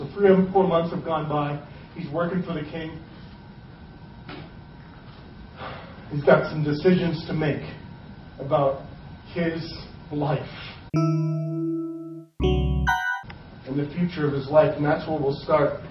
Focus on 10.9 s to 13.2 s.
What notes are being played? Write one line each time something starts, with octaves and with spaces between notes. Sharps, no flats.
D#3 E4
C2 D3 F#3
F#5 G5 A#5 B5 F#6 G6